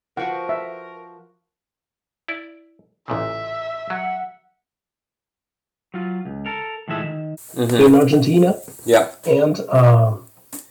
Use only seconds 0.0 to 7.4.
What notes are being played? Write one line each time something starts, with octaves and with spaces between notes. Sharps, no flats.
F3 F#4 A#4 B4 F#5
E5
E4 D5
A1 A#2 C#3 E5
F#3 F#5
F#3 F4
C#2
A4 A#4
A2 D#3 F3 G#3 E5
D#3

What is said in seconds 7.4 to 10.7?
Mm-hmm. in Argentina. Yeah. And um,